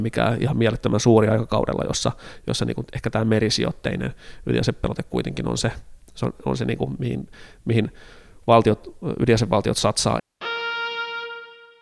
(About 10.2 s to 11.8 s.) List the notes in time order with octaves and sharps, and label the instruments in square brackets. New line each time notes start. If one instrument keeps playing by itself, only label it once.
[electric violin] A#4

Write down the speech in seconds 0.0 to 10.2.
mikään ihan mielettömän suuri aikakaudella, jossa, jossa niin kuin ehkä tämä merisijoitteinen ydinasepelote kuitenkin on se, se, on, on se niin kuin, mihin, mihin valtiot, ydinasevaltiot satsaa